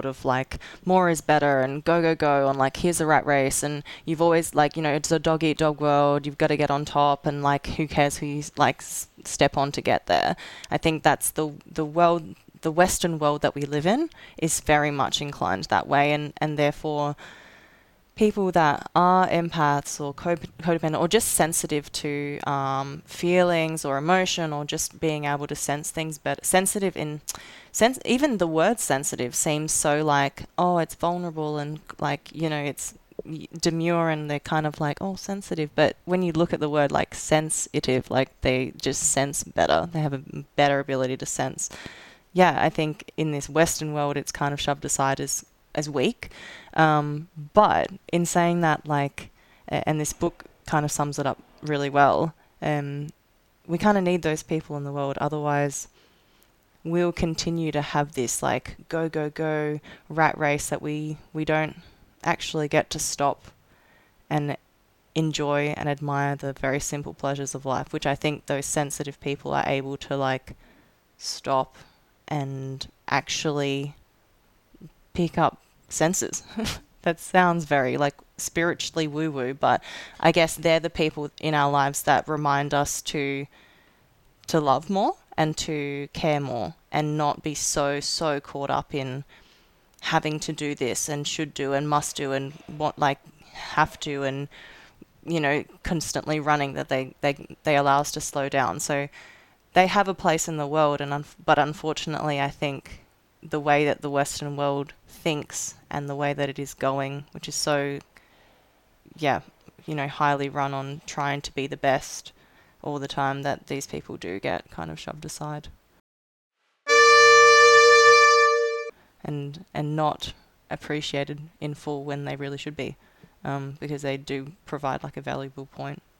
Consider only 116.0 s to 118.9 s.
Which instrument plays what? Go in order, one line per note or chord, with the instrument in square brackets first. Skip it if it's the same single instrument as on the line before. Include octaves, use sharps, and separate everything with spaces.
[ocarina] A#4 [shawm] D5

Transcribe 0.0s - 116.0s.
of like more is better and go go go and like here's the rat race and you've always like you know it's a dog eat dog world. You've got to get on top and like who cares who you like s- step on to get there. I think that's the the world the Western world that we live in is very much inclined that way, and, and therefore, people that are empaths or codependent or just sensitive to um, feelings or emotion or just being able to sense things better, sensitive in sense, even the word sensitive seems so like, oh, it's vulnerable and like, you know, it's demure and they're kind of like, oh, sensitive. But when you look at the word like sensitive, like they just sense better, they have a better ability to sense yeah, I think in this Western world, it's kind of shoved aside as as weak. Um, but in saying that, like, and this book kind of sums it up really well. Um, we kind of need those people in the world, otherwise, we'll continue to have this like go go go rat race that we we don't actually get to stop and enjoy and admire the very simple pleasures of life, which I think those sensitive people are able to like stop and actually pick up senses. that sounds very like spiritually woo woo, but I guess they're the people in our lives that remind us to to love more and to care more and not be so so caught up in having to do this and should do and must do and want like have to and you know constantly running that they they they allow us to slow down so they have a place in the world and un- but unfortunately I think the way that the western world thinks and the way that it is going which is so yeah you know highly run on trying to be the best all the time that these people do get kind of shoved aside